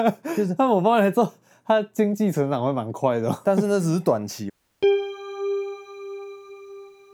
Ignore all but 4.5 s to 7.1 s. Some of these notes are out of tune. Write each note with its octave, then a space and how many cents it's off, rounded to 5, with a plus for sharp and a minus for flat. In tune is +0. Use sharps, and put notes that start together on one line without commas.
G4 +20